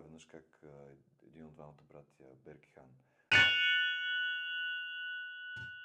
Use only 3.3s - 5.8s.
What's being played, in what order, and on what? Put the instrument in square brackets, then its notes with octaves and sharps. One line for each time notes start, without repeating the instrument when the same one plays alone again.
[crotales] F#6 F7 F#7 [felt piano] A6 C#7 D#7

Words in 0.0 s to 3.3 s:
веднъж как един от двамата братия, Беркихан,